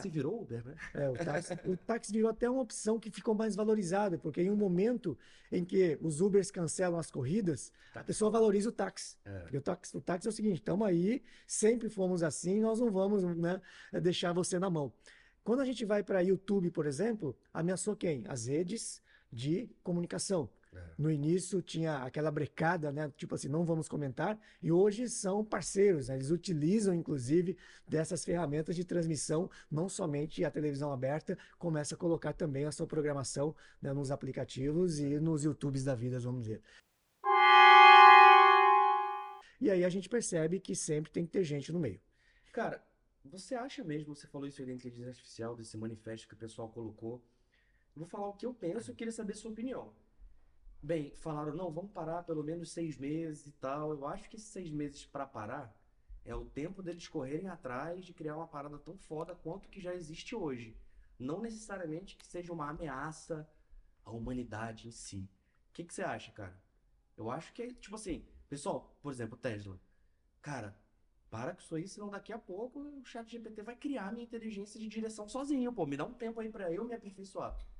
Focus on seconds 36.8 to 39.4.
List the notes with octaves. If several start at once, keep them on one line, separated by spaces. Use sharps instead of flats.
F#4 G4 G#5 C6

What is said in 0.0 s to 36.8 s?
Se virou Uber, né? É, o táxi, o táxi virou até uma opção que ficou mais valorizada, porque em um momento em que os Ubers cancelam as corridas, a pessoa valoriza o táxi. É. Porque o táxi, o táxi é o seguinte: estamos aí, sempre fomos assim, nós não vamos né, deixar você na mão. Quando a gente vai para YouTube, por exemplo, ameaçou quem? As redes de comunicação. É. No início tinha aquela brecada, né? Tipo assim, não vamos comentar, e hoje são parceiros, né? Eles utilizam, inclusive, dessas ferramentas de transmissão, não somente a televisão aberta, começa a colocar também a sua programação, né, nos aplicativos e nos YouTubes da vida, vamos dizer.